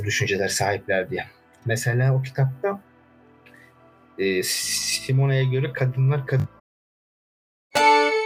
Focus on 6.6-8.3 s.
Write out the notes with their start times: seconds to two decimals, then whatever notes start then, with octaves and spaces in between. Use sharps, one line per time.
7.75 D4 A4 A5 C#7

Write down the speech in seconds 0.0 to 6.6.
düşünceler sahipler diye. Mesela o kitapta e, Simone'ye göre kadınlar kadın